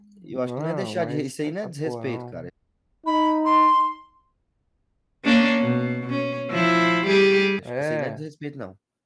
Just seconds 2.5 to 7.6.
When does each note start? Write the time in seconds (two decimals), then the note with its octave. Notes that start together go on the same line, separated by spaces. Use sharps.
3.06 D#4 B5
3.45 C6
5.24 A#3 C#4 D4
5.60 B2
6.09 C#4
6.51 F3 E4
7.07 G3 G4 G#4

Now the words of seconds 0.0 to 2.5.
eu acho que não é deixar de isso aí não é desrespeito, cara.